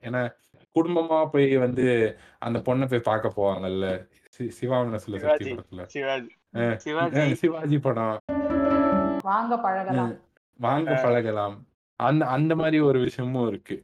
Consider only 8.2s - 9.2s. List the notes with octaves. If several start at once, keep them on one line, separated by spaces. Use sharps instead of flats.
C#4 D4
D4
C#4 E4
D4
C#4 E4
G3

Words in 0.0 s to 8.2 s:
ஏன்னா குடும்பமா போய் வந்து அந்த பொண்ணை போய் பார்க்க போவாங்கல்ல சி- சிவாமனசுல சக்தி சிவாஜி படத்துல சிவாஜி படம்.